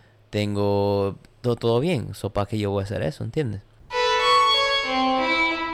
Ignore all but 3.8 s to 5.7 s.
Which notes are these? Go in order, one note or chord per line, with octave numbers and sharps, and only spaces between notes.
A4 B4
C#6
C#5
C4
E4